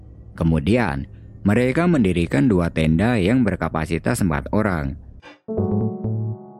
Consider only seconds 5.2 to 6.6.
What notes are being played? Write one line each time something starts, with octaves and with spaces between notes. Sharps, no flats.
A3
G2 F#3 G#3
G#2
A2
A2